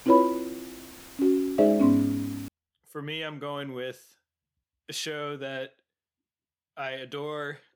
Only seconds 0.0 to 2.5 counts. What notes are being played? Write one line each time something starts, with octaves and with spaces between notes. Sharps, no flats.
C4 E4 F4 B4 C#5 B5
C#4 F#4
G#3 D#4 G#4 C5 D5 E5
G#2 B3 C#4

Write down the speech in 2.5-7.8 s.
For me, I'm going with a show that I adore.